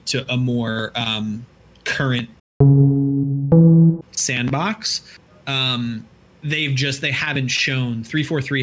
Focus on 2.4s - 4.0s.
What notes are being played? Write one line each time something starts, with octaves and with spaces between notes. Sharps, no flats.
C#3
E3